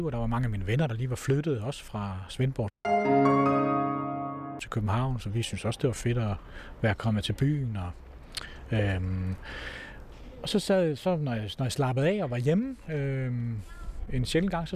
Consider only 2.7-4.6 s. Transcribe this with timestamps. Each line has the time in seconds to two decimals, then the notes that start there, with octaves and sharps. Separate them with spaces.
2.85 G#3 F5
3.05 C#3 A#5
3.25 C#5 C#6
3.46 D#4 D#6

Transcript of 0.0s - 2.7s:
og der var mange af mine venner, der lige var flyttet også fra Svendborg